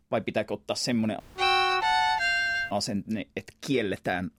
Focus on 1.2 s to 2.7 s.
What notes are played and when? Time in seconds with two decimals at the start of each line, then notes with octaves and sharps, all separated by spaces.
1.38 F#4 G5 E6
1.82 F#5 A5
2.20 F5 G6